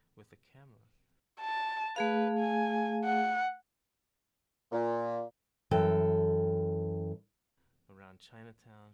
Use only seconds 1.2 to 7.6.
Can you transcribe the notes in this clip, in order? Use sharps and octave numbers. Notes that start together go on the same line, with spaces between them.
A5
A3 G#4 B4 F5
G#5
F#5
A#2
F#2 E3 A4 G5